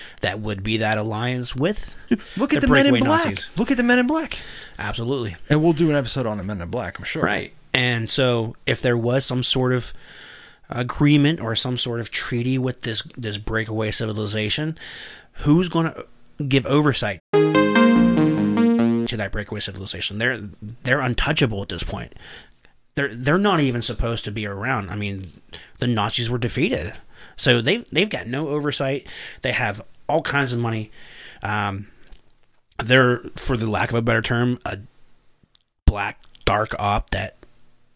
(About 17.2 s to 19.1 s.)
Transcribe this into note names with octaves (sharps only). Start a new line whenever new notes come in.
D#3 G#4
G#2 C5
A#3 C5
A#1
D#3
G#2
A#3
A#2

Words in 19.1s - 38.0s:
to that breakaway civilization? They're they're untouchable at this point they're they're not even supposed to be around. I mean, the Nazis were defeated, so they they've got no oversight. They have all kinds of money. Um, they're, for the lack of a better term, a black dark op that